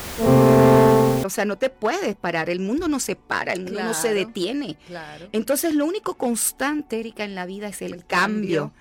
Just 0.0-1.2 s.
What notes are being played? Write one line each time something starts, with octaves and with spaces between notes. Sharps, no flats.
C3 A3 A#3